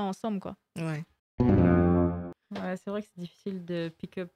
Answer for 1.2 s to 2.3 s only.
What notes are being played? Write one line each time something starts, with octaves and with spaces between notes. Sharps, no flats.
B2
G2
F2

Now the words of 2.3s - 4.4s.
Ouais, c'est vrai que c'est difficile de pick up.